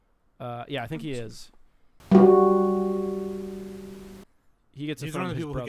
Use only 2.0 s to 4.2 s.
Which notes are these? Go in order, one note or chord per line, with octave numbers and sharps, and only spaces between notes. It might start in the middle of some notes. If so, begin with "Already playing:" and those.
G3 F#4